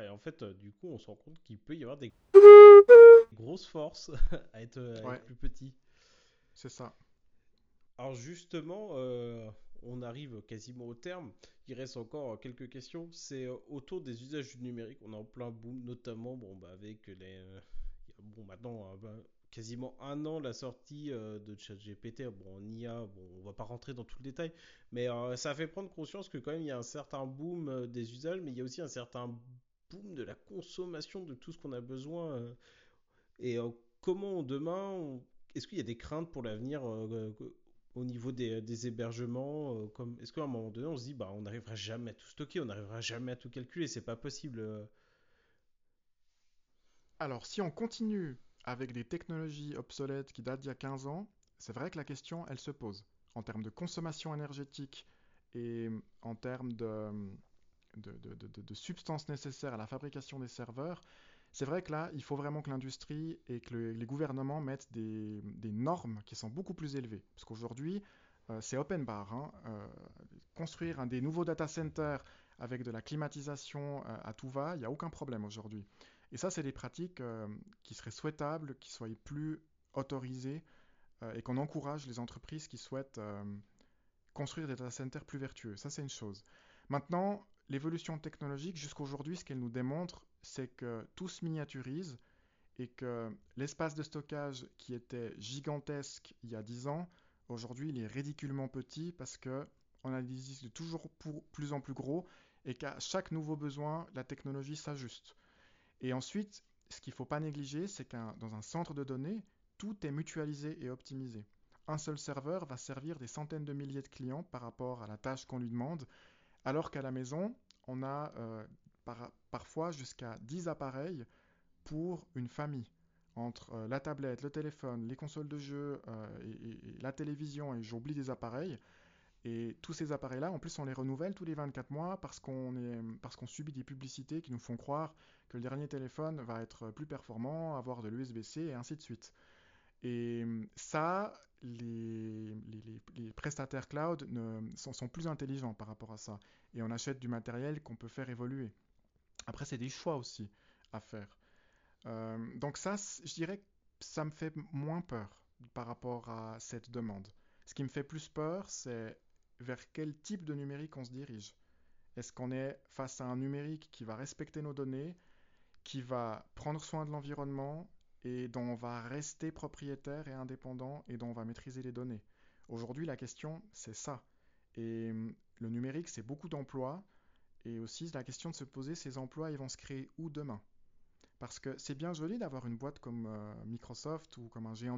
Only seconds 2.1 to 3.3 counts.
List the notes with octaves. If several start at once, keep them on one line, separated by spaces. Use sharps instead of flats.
G4
G#4
B4
A#4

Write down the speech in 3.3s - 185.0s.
grosses forces à être, plus petit. C'est ça. Alors justement, euh, on arrive quasiment au terme. Il reste encore quelques questions. C'est euh, autour des usages du numérique. On est en plein boom, notamment bon, bah, avec les... bon, maintenant, bah, quasiment un an la sortie de ChatGPT. Bon, en IA, bon, on va pas rentrer dans tout le détail, mais ça fait prendre conscience que quand même il y a un certain boom des usages, mais il y a aussi un certain de la consommation de tout ce qu'on a besoin. Euh, et euh, comment demain, est-ce qu'il y a des craintes pour l'avenir euh, au niveau des, hébergements est-ce qu'à un moment donné on se dit bah on n'arrivera jamais à tout stocker on n'arrivera jamais à tout calculer c'est pas possible alors si on continue avec des technologies obsolètes qui datent d'il y a 15 ans c'est vrai que la question elle se pose en termes de consommation énergétique et en termes de de, substances nécessaires à la fabrication des serveurs, c'est vrai que là, il faut vraiment que l'industrie et que les gouvernements mettent des, normes qui sont beaucoup plus élevées. Parce qu'aujourd'hui, euh, c'est open bar. Hein. Euh, construire un des nouveaux data centers avec de la climatisation euh, à tout va, il n'y a aucun problème aujourd'hui. Et ça, c'est des pratiques qui seraient souhaitables, qui soient plus autorisées et qu'on encourage les entreprises qui souhaitent construire des data centers plus vertueux. Ça, c'est une chose. Maintenant, l'évolution technologique, jusqu'aujourd'hui, ce qu'elle nous démontre, c'est que tout se miniaturise et que l'espace de stockage qui était gigantesque il y a 10 ans, aujourd'hui, il est ridiculement petit parce que on a des disques toujours plus en plus gros et qu'à chaque nouveau besoin, la technologie s'ajuste. Et ensuite, ce qu'il ne faut pas négliger, c'est que dans un centre de données, tout est mutualisé et optimisé. Un seul serveur va servir des centaines de milliers de clients par rapport à la tâche qu'on lui demande alors qu'à la maison, on a euh, parfois jusqu'à 10 appareils pour une famille. Entre euh, la tablette, le téléphone, les consoles de jeux euh, et, la télévision, et j'oublie des appareils. Et tous ces appareils-là, en plus, on les renouvelle tous les 24 mois parce qu'on qu'on subit des publicités qui nous font croire que le dernier téléphone va être plus performant, avoir de l'USB-C et ainsi de suite. Et ça, les, prestataires cloud sont, plus intelligents par rapport à ça. Et on achète du matériel qu'on peut faire évoluer. Après, c'est des choix aussi à faire. Euh, donc ça, je dirais que ça me fait moins peur par rapport à cette demande. Ce qui me fait plus peur, c'est vers quel type de numérique on se dirige. Est-ce qu'on est face à un numérique qui va respecter nos données, qui va prendre soin de l'environnement, et dont on va rester propriétaire et indépendant et dont on va maîtriser les données? Aujourd'hui, la question, c'est ça. Et hum, le numérique, c'est beaucoup d'emplois. Et aussi, la question de se poser, ces emplois, ils vont se créer où demain? Parce que c'est bien joli d'avoir une boîte comme euh, Microsoft ou comme un géant